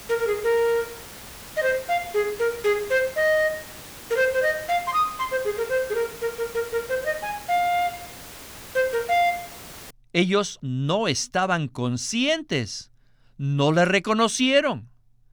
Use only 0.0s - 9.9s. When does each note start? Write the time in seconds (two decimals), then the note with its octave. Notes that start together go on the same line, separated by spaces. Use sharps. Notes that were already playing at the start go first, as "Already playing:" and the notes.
0.09 A#4
0.19 A#4
0.27 G#4
0.44 A#4
1.57 D#5
1.63 C5
1.89 F5
2.14 G#4
2.39 A#4
2.64 G#4
2.90 C5
3.16 D#5
4.10 A#4
4.17 C5
4.33 C5
4.43 D#5
4.68 F5
4.87 C6
4.94 D#6
5.19 C6
5.31 C5
5.45 G#4
5.57 A#4
5.69 C5
5.90 G#4
5.95 A#4
6.21 A#4
6.38 A#4
6.55 A#4
6.72 A#4
6.89 C5
7.02 C5
7.05 D#5
7.22 G#5
7.48 F5
8.75 C5
8.93 A#4
9.09 F5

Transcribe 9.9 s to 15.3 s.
ellos no estaban conscientes, no le reconocieron.